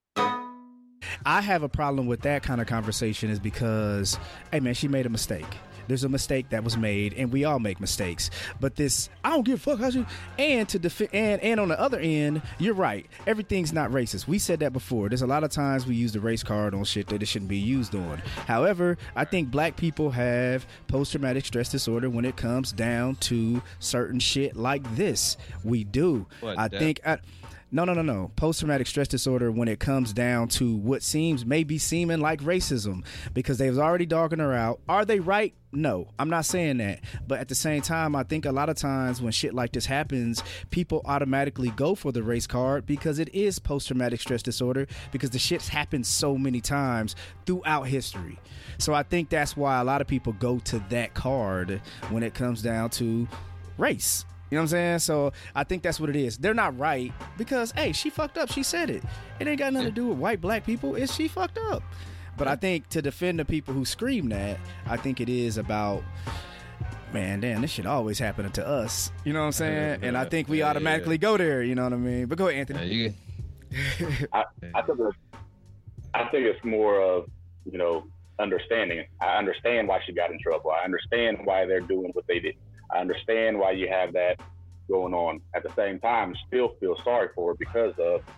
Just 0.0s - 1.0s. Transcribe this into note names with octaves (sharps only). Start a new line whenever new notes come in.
B3 D#5 E5